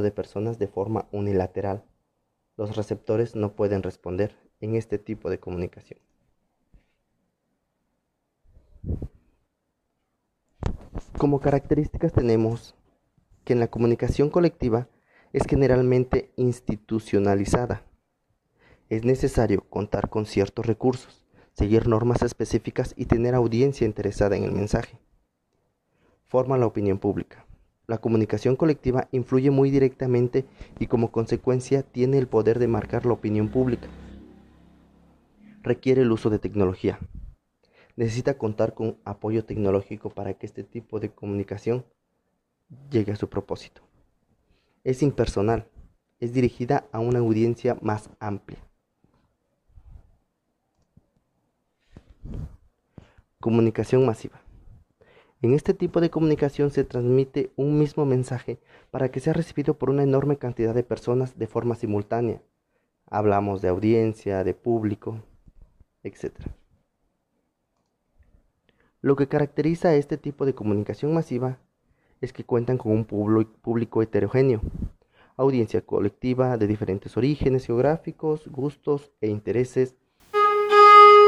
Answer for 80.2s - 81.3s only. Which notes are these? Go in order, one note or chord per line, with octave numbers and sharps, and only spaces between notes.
G#4
G#4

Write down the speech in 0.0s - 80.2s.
de personas de forma unilateral. Los receptores no pueden responder en este tipo de comunicación. Como características tenemos que en la comunicación colectiva es generalmente institucionalizada. Es necesario contar con ciertos recursos seguir normas específicas y tener audiencia interesada en el mensaje. Forma la opinión pública. La comunicación colectiva influye muy directamente y como consecuencia tiene el poder de marcar la opinión pública. Requiere el uso de tecnología. Necesita contar con apoyo tecnológico para que este tipo de comunicación llegue a su propósito. Es impersonal. Es dirigida a una audiencia más amplia. Comunicación masiva. En este tipo de comunicación se transmite un mismo mensaje para que sea recibido por una enorme cantidad de personas de forma simultánea. Hablamos de audiencia, de público, etc. Lo que caracteriza a este tipo de comunicación masiva es que cuentan con un público heterogéneo, audiencia colectiva de diferentes orígenes geográficos, gustos e intereses,